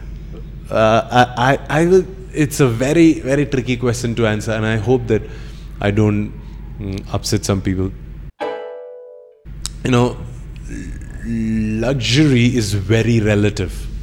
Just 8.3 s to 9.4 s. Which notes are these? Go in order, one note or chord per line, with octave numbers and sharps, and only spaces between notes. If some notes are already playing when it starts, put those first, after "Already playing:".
A4 B4 D5 E5 G5 G#5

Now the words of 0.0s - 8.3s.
uh, I, I, I will. It's a very, very tricky question to answer, and I hope that I don't mm, upset some people.